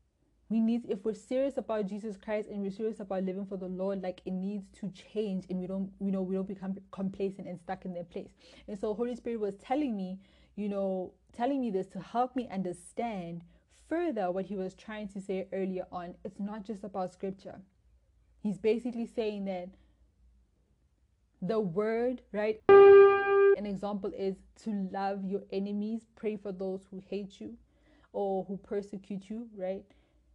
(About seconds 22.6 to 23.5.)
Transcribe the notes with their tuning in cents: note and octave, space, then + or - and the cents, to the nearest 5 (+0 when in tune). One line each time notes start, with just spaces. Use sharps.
G4 +20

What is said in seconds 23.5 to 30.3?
An example is to love your enemies, pray for those who hate you or who persecute you, right?